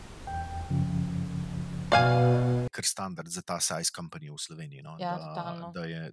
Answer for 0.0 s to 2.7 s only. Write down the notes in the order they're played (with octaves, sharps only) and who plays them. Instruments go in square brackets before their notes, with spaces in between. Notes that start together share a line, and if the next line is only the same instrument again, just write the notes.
[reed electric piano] E2 G5
F#2 C#3 F3
[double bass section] B2 [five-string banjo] D5 F5 G#5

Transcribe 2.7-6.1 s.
je kar standard za ta size kampanje v Sloveniji. No? Ja, da, da, je,